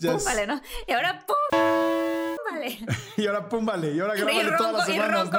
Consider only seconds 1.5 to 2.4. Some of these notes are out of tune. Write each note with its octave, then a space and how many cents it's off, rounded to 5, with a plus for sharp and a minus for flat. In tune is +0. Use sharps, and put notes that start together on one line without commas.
E4 +0 C#5 +0 A5 +0